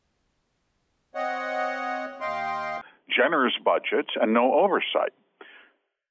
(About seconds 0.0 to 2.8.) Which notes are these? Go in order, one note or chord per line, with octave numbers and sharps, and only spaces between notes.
C4 C#5 D#5 F#5
D#2 D#5 F5 G5 C6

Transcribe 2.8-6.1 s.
generous budgets and no oversight